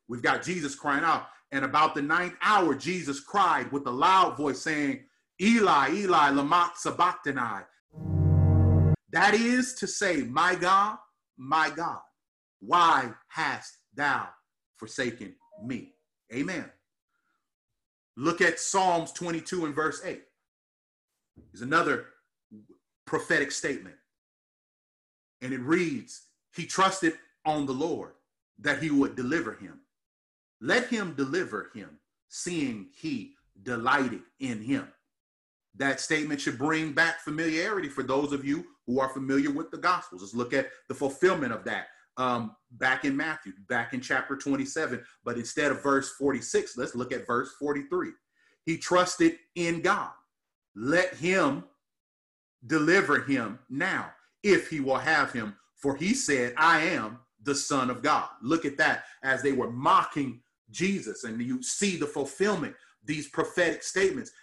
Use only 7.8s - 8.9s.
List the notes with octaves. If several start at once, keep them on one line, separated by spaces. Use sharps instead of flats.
F#1 F#2 D#3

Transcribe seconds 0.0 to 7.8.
We've got Jesus crying out. And about the ninth hour, Jesus cried with a loud voice, saying, Eli, Eli, lama sabachthani.